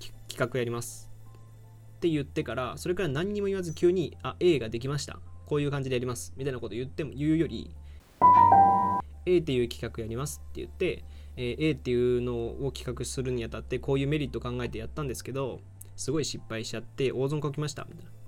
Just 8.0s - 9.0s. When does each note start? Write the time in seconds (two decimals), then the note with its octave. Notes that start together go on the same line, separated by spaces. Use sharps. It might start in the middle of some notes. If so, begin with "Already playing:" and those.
8.22 B5
8.37 A#5
8.52 G5